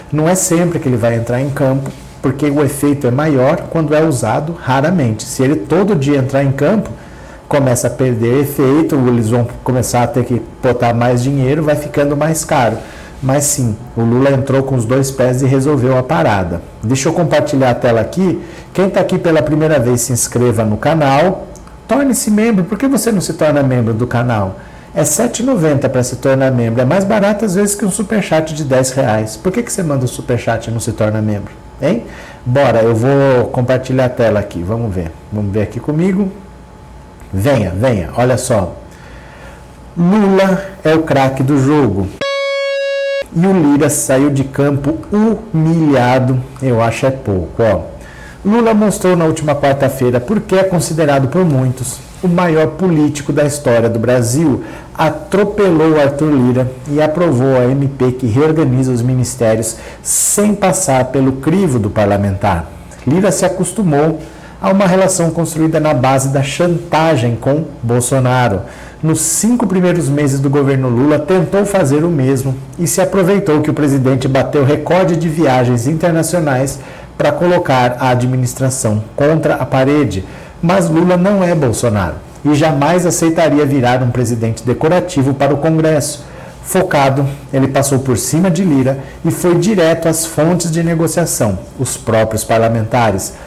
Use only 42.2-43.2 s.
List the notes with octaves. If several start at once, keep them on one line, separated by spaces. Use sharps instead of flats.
C#5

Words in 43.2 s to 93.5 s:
E o Lira saiu de campo humilhado. Eu acho é pouco. Ó. Lula mostrou na última quarta-feira porque é considerado por muitos o maior político da história do Brasil, atropelou Arthur Lira e aprovou a MP que reorganiza os ministérios sem passar pelo crivo do parlamentar. Lira se acostumou a uma relação construída na base da chantagem com Bolsonaro. Nos cinco primeiros meses do governo Lula, tentou fazer o mesmo e se aproveitou que o presidente bateu recorde de viagens internacionais para colocar a administração contra a parede mas Lula não é Bolsonaro e jamais aceitaria virar um presidente decorativo para o Congresso. Focado, ele passou por cima de Lira e foi direto às fontes de negociação, os próprios parlamentares.